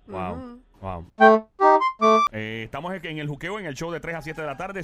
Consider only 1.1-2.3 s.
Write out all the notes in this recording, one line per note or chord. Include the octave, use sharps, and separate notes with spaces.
A3 G5
D#4 G4
C6
A3 D6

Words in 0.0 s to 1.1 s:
Wow. Wow.